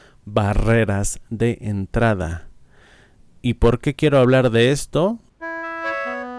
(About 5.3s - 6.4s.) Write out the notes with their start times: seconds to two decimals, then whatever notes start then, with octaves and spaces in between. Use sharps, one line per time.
5.41 E4
5.63 E5
5.84 C#5
6.05 B3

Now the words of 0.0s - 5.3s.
barreras de entrada. ¿Y por qué quiero hablar de esto?